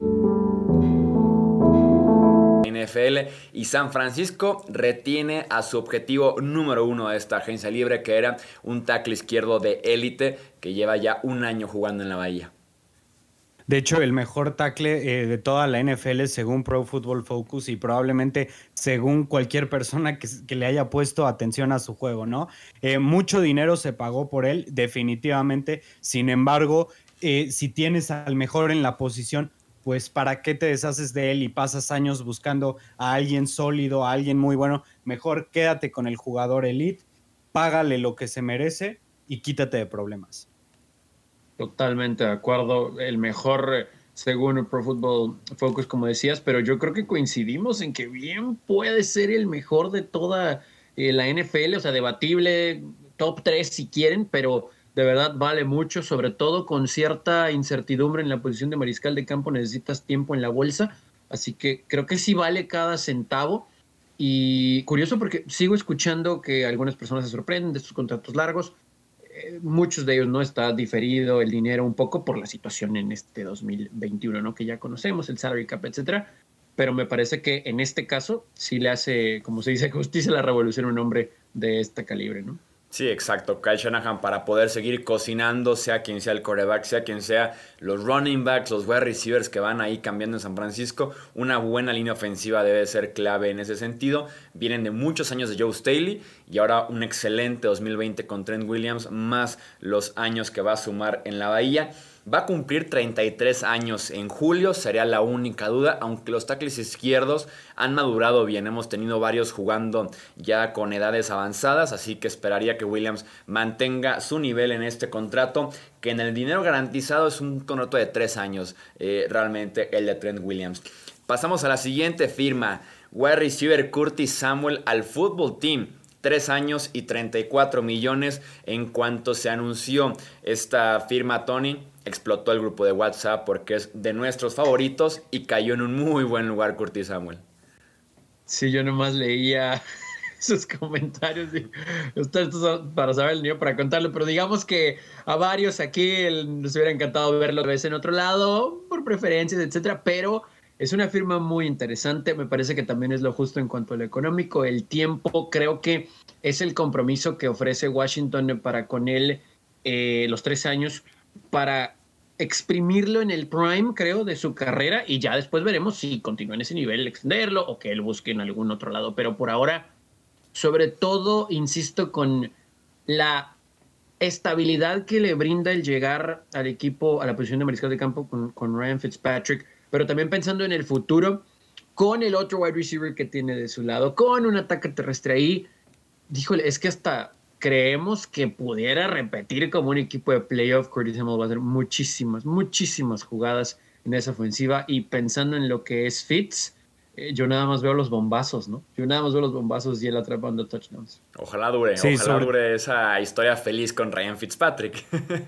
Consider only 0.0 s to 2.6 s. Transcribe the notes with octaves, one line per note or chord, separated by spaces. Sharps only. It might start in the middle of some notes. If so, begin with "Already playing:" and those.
Already playing: D2 G2 A4
G3
E2
A3
E2 E4
F4
A3
E4